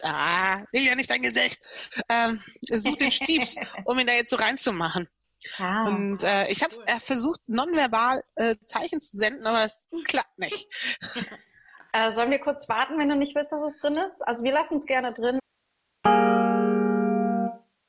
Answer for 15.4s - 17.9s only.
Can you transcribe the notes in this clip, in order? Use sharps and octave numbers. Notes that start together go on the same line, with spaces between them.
G3 A#3 G#4